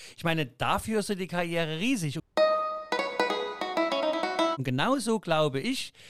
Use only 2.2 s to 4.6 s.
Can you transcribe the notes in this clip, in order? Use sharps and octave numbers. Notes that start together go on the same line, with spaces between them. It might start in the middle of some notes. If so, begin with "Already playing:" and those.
D#5
B4
C#5
B4
G#4
F#4
E4
C#4
D#4
E4
F#4
E4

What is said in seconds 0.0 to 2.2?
Ich meine, dafür ist die Karriere riesig.